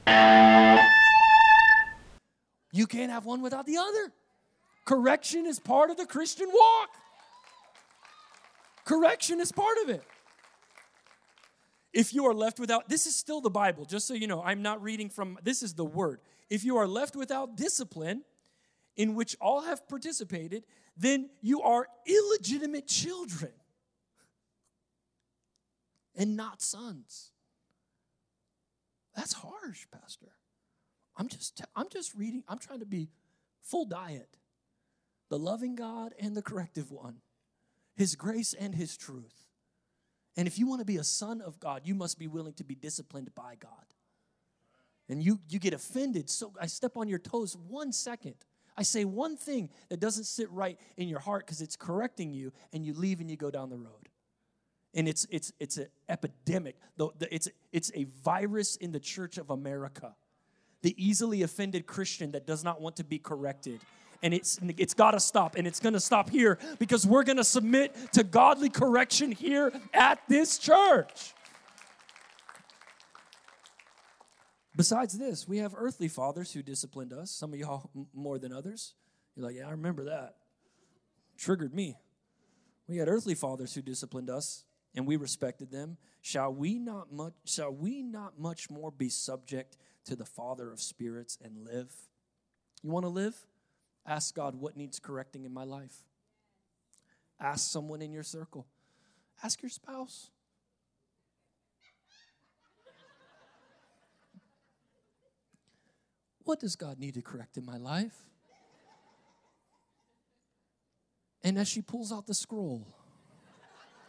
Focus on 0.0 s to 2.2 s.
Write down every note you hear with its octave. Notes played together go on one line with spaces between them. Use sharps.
A2
A5